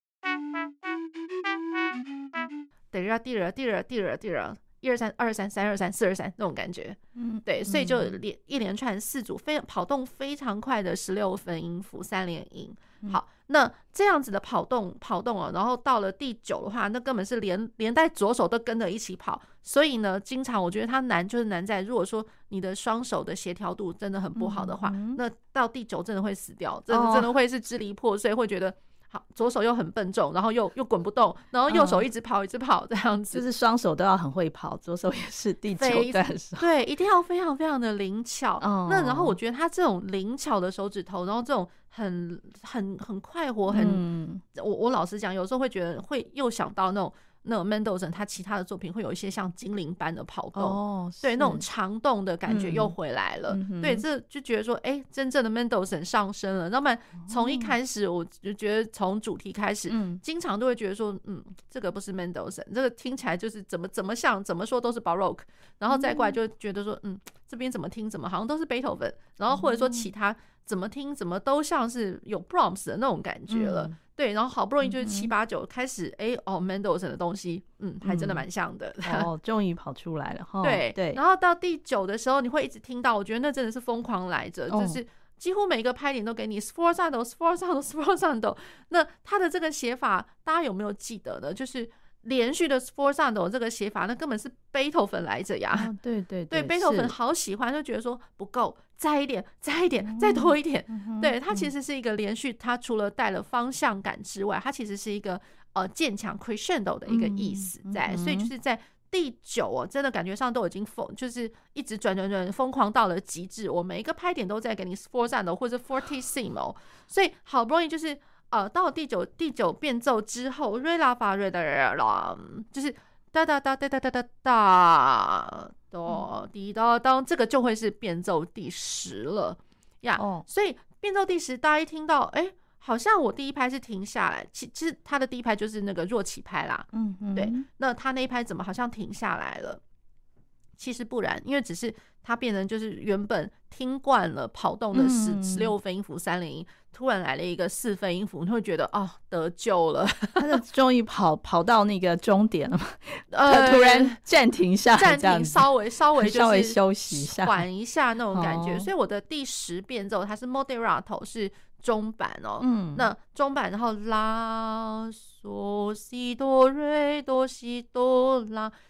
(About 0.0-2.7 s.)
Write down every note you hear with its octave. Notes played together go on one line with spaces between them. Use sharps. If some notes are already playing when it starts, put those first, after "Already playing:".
D4 F#4
E4
E4 F#4
E4
F#4
E4 G4
F#4
B3
C#4
B3 E4
D4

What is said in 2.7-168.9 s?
滴啦滴啦滴啦滴啦滴啦，一二三二三三二三四二三那种感觉，嗯，对，所以就连一连串四组非跑动非常快的十六分音符三连音。好，那这样子的跑动跑动啊，然后到了第九的话，那根本是连连带左手都跟着一起跑。所以呢，经常我觉得它难就是难在，如果说你的双手的协调度真的很不好的话，那到第九真的会死掉，真的真的会是支离破碎，会觉得好，左手又很笨重，然后又又滚不动，然后右手一直跑一直跑这样子，就是双手都要很会跑，左手也是第九段手，对，一定要非常非常的灵巧。哦、那然后我觉得他这种灵巧的手指头，然后这种很很很快活，很、嗯、我我老实讲，有时候会觉得会又想到那种。那种 Mendelssohn 他其他的作品会有一些像精灵般的跑动，哦、对那种长动的感觉又回来了。嗯、对，这就觉得说，哎、欸，真正的 Mendelssohn 上升了。那么 从一开始，我就觉得从主题开始，嗯，经常都会觉得说，嗯，这个不是 Mendelssohn，这个听起来就是怎么怎么像，怎么说都是 Baroque，然后再过来就觉得说，嗯，这边怎么听怎么好像都是贝多芬，然后或者说其他怎么听怎么都像是有 Brahms 的那种感觉了。嗯对，然后好不容易就是七八九开始，哎、嗯，哦，Mendelssohn 的东西，嗯，还真的蛮像的。嗯、哦， 终于跑出来了哈。对对，然后到第九的时候，你会一直听到，我觉得那真的是疯狂来着，哦、就是 几乎每一个拍点都给你 sforzando，sforzando，sforzando。那他的这个写法，大家有没有记得呢？就是。连续的 sforzando 这个写法，那根本是背头粉来着呀！哦、对对对，贝多芬好喜欢，就觉得说不够，再一点，再一点，嗯、再多一点。嗯、对，它其实是一个连续，它除了带了方向感之外，它其实是一个 呃渐强 crescendo 的一个意思在，嗯、所以就是在 第九哦，真的感觉上都已经疯，就是一直转转转，疯狂到了极致。我每一个拍点都在给你 sforzando 或者 fortissimo，所以好不容易就是。呃，到第九第九变奏之后，瑞拉发瑞的啦，就是哒哒哒哒哒哒哒哒，哆滴哒当，这个就会是变奏第十了呀。哦，所以变奏第十，大家一听到，哎，好像我第一拍是停下来，其其实他的第一拍就是那个弱起拍啦。嗯嗯，对，那他那一拍怎么好像停下来了？其实不然，因为只是它变成就是原本听惯了跑动的十十六分音符三连音，突然来了一个四分音符，你会觉得哦，得救了，他就终于跑跑到那个终点了嘛？呃，突然暂停下来，暂停，稍微稍微 稍微休息一下，缓一下那种感觉。所以我的第十变奏它是 Moderato 是 中版哦，嗯，那中版然后拉嗦西哆瑞哆西哆拉。